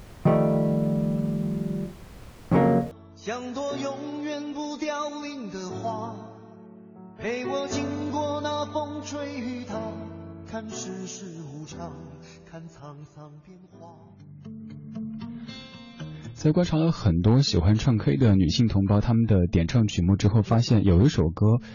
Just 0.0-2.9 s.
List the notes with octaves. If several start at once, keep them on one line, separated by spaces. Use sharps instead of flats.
D#3 F3 G3 A3
F2 C#3 F#3 G#3 A#3